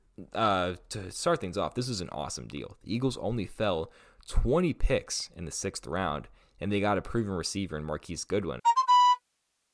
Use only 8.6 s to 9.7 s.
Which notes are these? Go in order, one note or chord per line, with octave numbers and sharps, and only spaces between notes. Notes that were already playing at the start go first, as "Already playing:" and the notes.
A#5
C6
B5